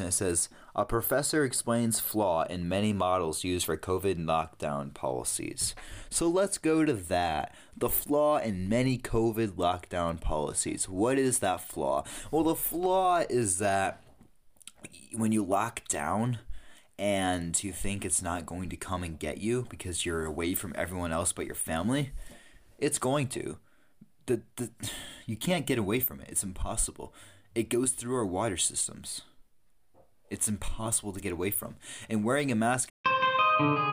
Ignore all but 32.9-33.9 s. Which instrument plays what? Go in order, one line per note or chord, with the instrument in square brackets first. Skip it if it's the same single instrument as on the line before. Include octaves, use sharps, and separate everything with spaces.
[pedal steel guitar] C5
C5
D#5
D3
G#4